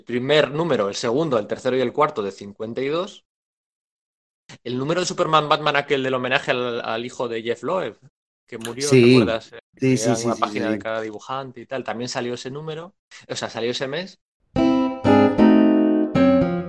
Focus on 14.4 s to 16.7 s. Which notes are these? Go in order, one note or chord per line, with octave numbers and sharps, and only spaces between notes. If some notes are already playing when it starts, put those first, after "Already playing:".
C4 E4
G#2 C4 D4 E4 G#4
A3 C4 D#4 F#4
F#2 C4 C#5 G5
F3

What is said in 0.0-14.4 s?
primer número, el segundo, el tercero y el cuarto de 52. El número de Superman Batman, aquel del homenaje al, al hijo de Jeff Loeb, que murió, sí. ¿te acuerdas? Sí, sí, sí, una sí, página sí. de cada dibujante y tal. También salió ese número, o sea, salió ese mes.